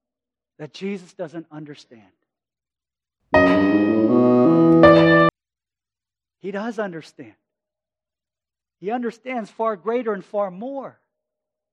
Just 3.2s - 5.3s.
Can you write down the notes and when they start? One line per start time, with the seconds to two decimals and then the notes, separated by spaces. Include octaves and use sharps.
3.33 F#2 D#5
3.53 G2
3.71 G#2
3.89 A2
4.09 B2
4.46 E3
4.83 D5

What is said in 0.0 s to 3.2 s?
that Jesus doesn't understand.